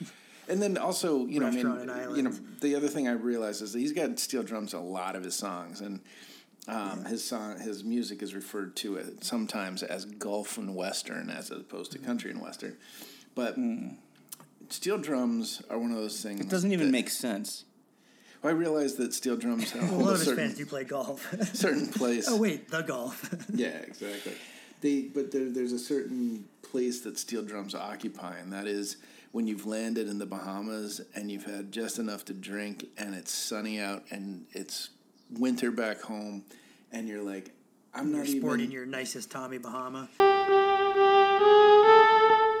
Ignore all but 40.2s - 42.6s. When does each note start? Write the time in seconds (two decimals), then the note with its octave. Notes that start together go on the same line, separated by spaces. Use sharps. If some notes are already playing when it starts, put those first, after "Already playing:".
Already playing: G4
40.51 G4
40.97 G4
41.42 G#4
41.86 A4